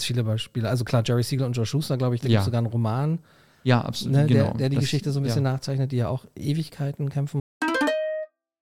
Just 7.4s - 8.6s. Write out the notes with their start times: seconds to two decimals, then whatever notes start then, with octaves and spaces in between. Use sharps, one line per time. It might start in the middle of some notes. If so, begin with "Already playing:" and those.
7.62 D#4
7.68 E4
7.74 C5
7.81 D4
7.87 D#5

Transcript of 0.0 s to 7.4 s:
viele Beispiele. Also klar, Jerry Siegel und Joe Schuster, glaube ich, da gibt Ja. es sogar einen Roman, ja, absolut, ne, genau. der, der die Das- Geschichte so ein bisschen ja, nachzeichnet, die ja auch Ewigkeiten kämpfen